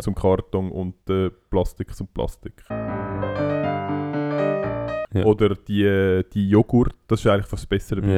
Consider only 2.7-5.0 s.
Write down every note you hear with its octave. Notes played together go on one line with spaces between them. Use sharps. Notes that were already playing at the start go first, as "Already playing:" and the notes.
Already playing: A1 A2 D#5
G2
G1
C5
D3 D5
D#5
G2 F5
D3
D3
D5
G3 D#5
A#1 D5
D#5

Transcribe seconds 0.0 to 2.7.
zum Karton und äh, Plastik zum Plastik.